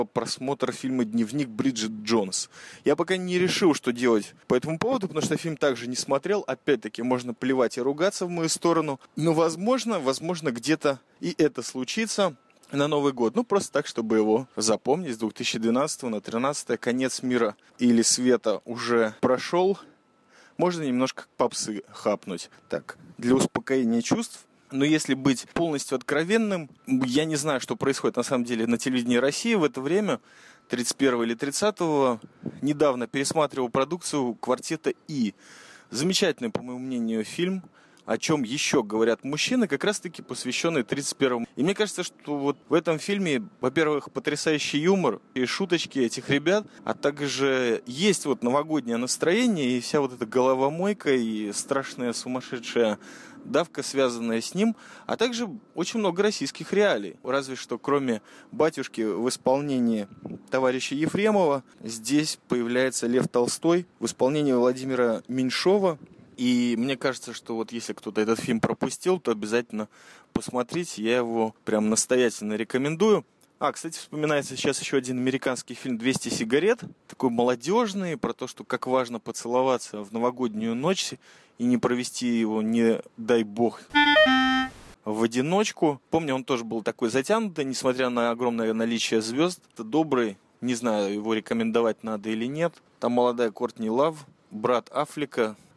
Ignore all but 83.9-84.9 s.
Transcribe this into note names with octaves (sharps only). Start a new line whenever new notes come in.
D4
D4
D#5
C4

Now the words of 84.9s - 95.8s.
в одиночку. Помню, он тоже был такой затянутый, несмотря на огромное наличие звезд. Это добрый, не знаю, его рекомендовать надо или нет. Там молодая Кортни Лав, брат Аффлека.